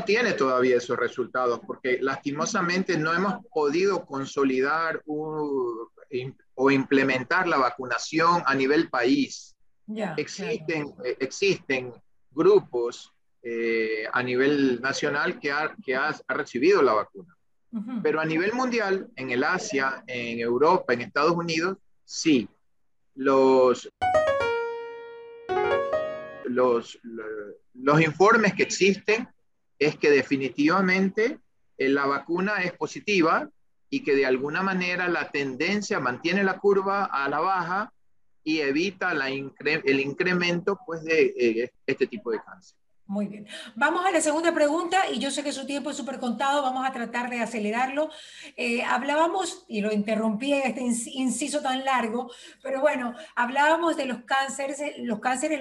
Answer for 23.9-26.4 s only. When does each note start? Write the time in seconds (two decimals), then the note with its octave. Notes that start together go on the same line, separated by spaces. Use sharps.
24.02 F#5
24.14 D#5
24.27 C#5
24.40 A#4
25.49 F#4
25.56 G#4
25.64 A#4
25.71 C#5
25.93 D#5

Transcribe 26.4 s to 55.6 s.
los, los informes que existen es que definitivamente eh, la vacuna es positiva y que de alguna manera la tendencia mantiene la curva a la baja y evita la el incremento pues, de eh, este tipo de cáncer. Muy bien. Vamos a la segunda pregunta y yo sé que su tiempo es súper contado, vamos a tratar de acelerarlo. Eh, hablábamos, y lo interrumpí en este inciso tan largo, pero bueno, hablábamos de los cánceres, los cánceres